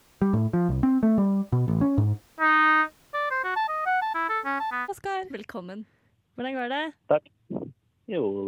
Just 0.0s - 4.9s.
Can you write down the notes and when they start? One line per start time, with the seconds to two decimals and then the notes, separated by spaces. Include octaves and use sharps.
0.22 G3
0.33 A2
0.53 F3
0.69 C2
0.83 C4
1.03 A3
1.18 G3
1.52 B2
1.68 A1
1.81 C#4
1.98 G#2
2.40 D#4
3.14 D5
3.31 C5
3.44 F#4
3.56 A5
3.69 D#5
3.86 F#5
4.02 A5
4.14 E4
4.29 A4
4.45 C#4
4.60 A5
4.72 B3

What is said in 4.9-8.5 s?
Oskar. Velkommen. Hvordan går det? Takk. Jo, det